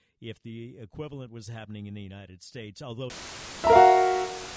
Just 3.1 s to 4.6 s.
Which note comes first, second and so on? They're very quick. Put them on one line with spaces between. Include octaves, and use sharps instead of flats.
E5 A#5 A#4 F5 F#4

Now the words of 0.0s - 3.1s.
if the equivalent was happening in the United States, although